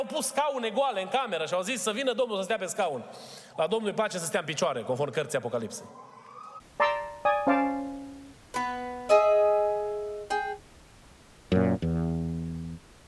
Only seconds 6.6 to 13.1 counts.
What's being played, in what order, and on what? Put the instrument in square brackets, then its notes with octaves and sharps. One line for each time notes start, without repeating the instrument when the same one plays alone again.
[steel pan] D5 A5 A#5 C6 D6 E6
D5 G#5 D#6
C#4 C5 F5 A5 D6
[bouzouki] B3 B4
G#4 D#5 E5
G#4 G5
[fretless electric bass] F#2 A#2
E2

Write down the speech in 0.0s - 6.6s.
pus scaune goale în cameră și au zis să vină Domnul să stea pe scaun. La Domnul îi place să stea în picioare, conform cărții Apocalipsei.